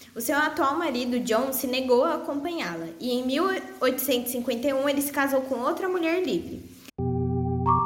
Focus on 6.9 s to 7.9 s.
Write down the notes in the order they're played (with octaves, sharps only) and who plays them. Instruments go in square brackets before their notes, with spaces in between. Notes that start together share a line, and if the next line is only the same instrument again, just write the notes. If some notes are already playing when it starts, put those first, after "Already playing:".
[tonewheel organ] F2 B2 G4
[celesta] A#5 C#6 D6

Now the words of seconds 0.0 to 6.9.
O seu atual marido, John, se negou a acompanhá-la e em 1851 ele se casou com outra mulher livre.